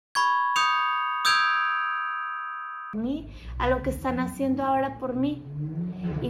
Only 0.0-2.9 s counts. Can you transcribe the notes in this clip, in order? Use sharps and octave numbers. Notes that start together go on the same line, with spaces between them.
B5 C#6 G#6
D#6 G6 C#7 F7
D#6 E6 G6 G#6 D7 F7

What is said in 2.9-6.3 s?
mí, a lo que están haciendo ahora por mí. Y